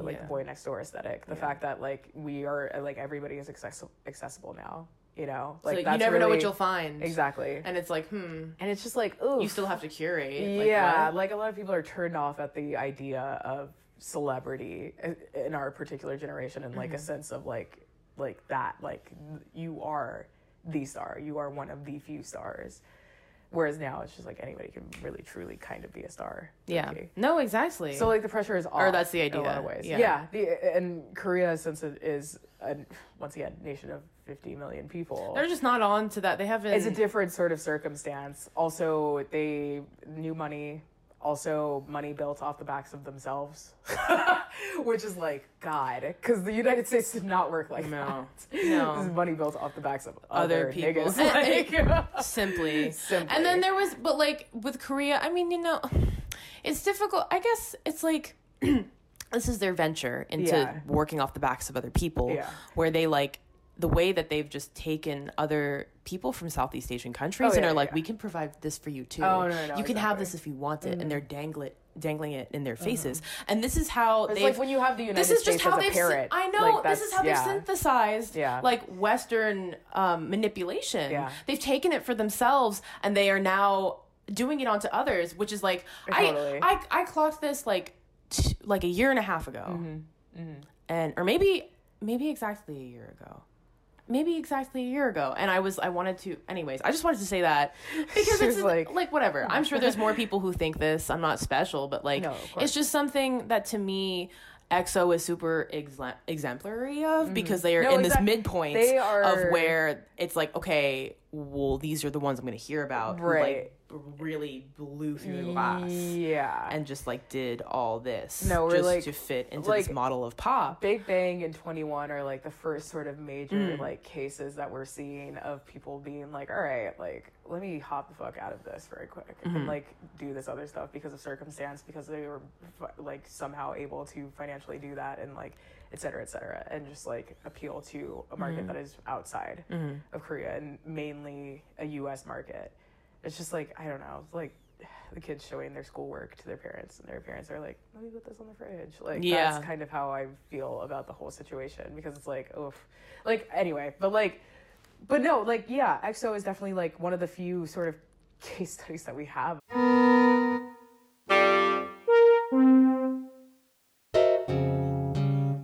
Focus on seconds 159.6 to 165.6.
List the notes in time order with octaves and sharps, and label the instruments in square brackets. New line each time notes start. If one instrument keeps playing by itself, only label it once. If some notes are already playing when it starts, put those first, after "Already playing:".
[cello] B3 A#4
[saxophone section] F2 G3
[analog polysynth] A#4
C4
[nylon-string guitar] F#4 A4 A#4 C5 D#5 E5
F2 C#3 C4 F#4
C#3 G3